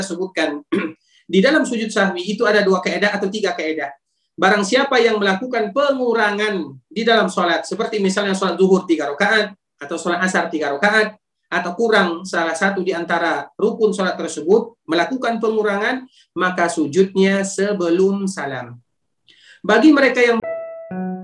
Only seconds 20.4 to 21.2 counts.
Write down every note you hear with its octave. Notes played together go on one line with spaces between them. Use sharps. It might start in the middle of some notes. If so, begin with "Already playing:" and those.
E5
F#3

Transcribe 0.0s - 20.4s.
sebutkan di dalam sujud sahwi itu ada dua keedah atau tiga keedah. Barang siapa yang melakukan pengurangan di dalam sholat, seperti misalnya sholat zuhur tiga rakaat atau sholat asar tiga rakaat, atau kurang salah satu di antara rukun sholat tersebut, melakukan pengurangan, maka sujudnya sebelum salam. Bagi mereka yang